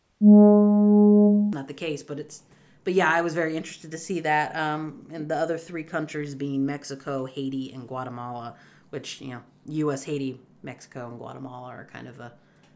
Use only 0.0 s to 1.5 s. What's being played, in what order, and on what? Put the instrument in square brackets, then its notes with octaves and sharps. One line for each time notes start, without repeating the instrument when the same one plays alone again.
[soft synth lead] G#3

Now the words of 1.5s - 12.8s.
not the case, but it's. But yeah, I was very interested to see that, um, and the other three countries being Mexico, Haiti, and Guatemala, which you know, U.S., Haiti, Mexico, and Guatemala are kind of a